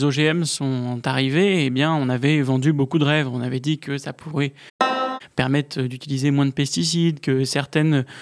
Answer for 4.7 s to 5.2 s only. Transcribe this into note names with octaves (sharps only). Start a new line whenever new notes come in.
C4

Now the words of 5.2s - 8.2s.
permettre d'utiliser moins de pesticides, que certaines